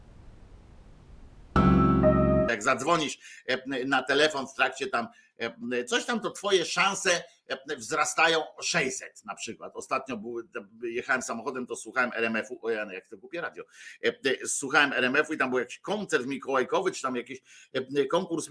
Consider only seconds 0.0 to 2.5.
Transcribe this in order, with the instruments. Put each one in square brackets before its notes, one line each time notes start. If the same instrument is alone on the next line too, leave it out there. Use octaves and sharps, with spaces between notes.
[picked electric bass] C#2 [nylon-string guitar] F#3 C4 E4 [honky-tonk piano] E6
[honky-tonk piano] D#5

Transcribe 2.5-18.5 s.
jak zadzwonisz na telefon w trakcie tam coś tam, to twoje szanse wzrastają 600 na przykład. Ostatnio były, jechałem samochodem, to słuchałem RMF-u, o ja, jak to głupie radio, słuchałem RMF-u i tam był jakiś koncert mikołajkowy, czy tam jakiś konkurs